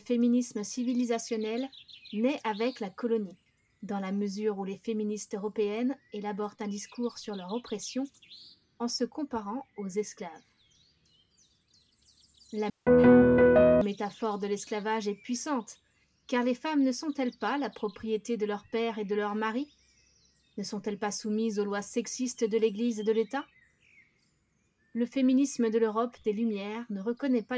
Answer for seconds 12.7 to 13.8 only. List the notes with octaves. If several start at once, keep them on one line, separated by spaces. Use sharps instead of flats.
E2 B4
B2 B4
E2
B2 B4
E2 D#5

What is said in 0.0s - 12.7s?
féminisme civilisationnel naît avec la colonie dans la mesure où les féministes européennes élaborent un discours sur leur oppression en se comparant aux esclaves. La